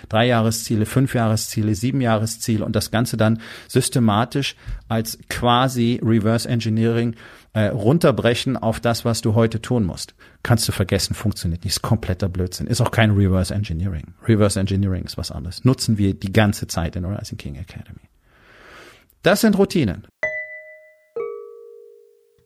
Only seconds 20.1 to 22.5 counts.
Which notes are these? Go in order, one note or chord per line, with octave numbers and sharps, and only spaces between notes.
D#5 B6
G#4 A#4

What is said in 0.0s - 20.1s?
Drei Jahresziele, fünf Jahresziele, sieben Jahresziele und das Ganze dann systematisch als quasi Reverse Engineering äh, runterbrechen auf das, was du heute tun musst. Kannst du vergessen, funktioniert nicht. Ist kompletter Blödsinn. Ist auch kein Reverse Engineering. Reverse Engineering ist was anderes. Nutzen wir die ganze Zeit in Rising King Academy. Das sind Routinen.